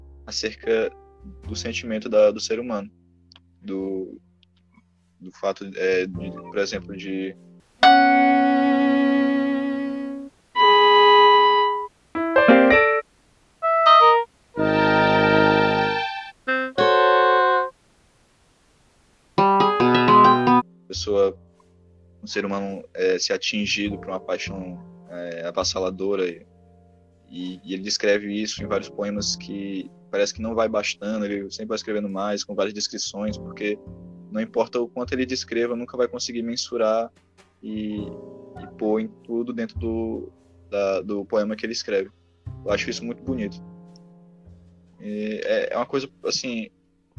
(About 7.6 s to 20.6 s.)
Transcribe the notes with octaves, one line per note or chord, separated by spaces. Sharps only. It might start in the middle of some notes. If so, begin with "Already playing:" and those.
B3 C#4 F#5
G#4 B5
E4
C5 D5
A#3 C4 G4
A4 D5 A#6 D7
E5
D#5
A#4
G#1 D#4 A#4 G5 A5
C4
F#4 A4 C5 C#5
G3
G#4
B2
E5
G#3
G5
B3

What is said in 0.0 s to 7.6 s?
acerca do sentimento da, do ser humano, do, do fato, é, de, por exemplo, de